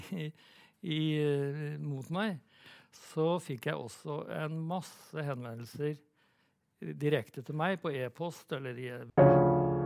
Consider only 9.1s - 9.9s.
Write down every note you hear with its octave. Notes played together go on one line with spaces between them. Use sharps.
D2 C#3 F3 C#5